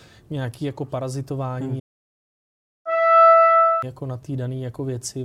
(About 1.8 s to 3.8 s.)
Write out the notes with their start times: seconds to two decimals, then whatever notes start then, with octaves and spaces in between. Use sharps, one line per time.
2.88 E5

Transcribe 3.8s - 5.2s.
jako na té dané jako věci.